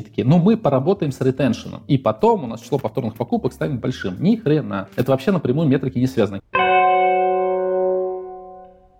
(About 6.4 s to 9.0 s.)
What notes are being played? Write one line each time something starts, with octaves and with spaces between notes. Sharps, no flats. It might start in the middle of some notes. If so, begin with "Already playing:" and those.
F#3 C5 F#5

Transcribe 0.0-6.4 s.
они такие, ну, мы поработаем с ретеншеном, и потом у нас число повторных покупок станет большим. Ни хрена. Это вообще напрямую метрики не связаны.